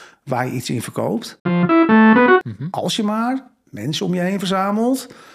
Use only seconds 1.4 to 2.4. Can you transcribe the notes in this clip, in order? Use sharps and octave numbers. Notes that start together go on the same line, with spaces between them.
F3
E4
A3
B3
F#4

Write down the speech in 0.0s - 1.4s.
waar je iets in verkoopt.